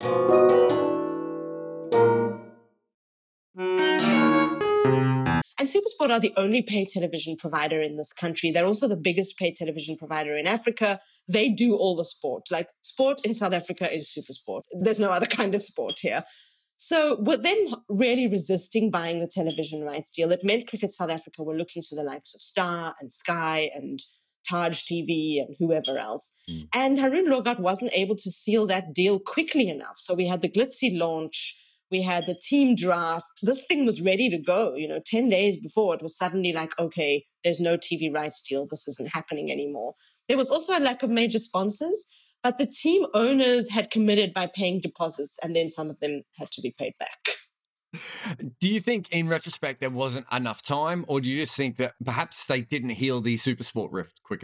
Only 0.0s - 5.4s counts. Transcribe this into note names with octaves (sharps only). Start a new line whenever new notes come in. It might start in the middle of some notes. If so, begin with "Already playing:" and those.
G#2 B2 F3
F#4 D#5 D#6
E2 G4 B4
E3 A3 D4
A#2 G#3 A#4
F#3
D#4
E3 G3 A#3
D#2 C#5
D#2 E4
G#4
C3
E2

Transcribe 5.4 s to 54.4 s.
And Supersport are the only pay television provider in this country. They're also the biggest pay television provider in Africa. They do all the sport. Like sport in South Africa is Supersport. There's no other kind of sport here. So with them really resisting buying the television rights deal, it meant Cricket South Africa were looking to the likes of Star and Sky and Taj TV and whoever else. Mm. And Haroon Lorgat wasn't able to seal that deal quickly enough. So we had the glitzy launch. We had the team draft. This thing was ready to go. You know, 10 days before it was suddenly like, okay, there's no TV rights deal. This isn't happening anymore. There was also a lack of major sponsors. But the team owners had committed by paying deposits, and then some of them had to be paid back. Do you think, in retrospect, there wasn't enough time, or do you just think that perhaps they didn't heal the Supersport rift quick